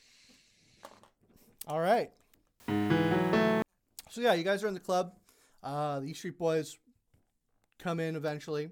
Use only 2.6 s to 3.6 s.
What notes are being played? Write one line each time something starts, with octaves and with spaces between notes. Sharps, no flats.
G#2
E3
F#3
A3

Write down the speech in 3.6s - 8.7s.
So yeah, you guys are in the club. Uh, the East Street Boys come in eventually.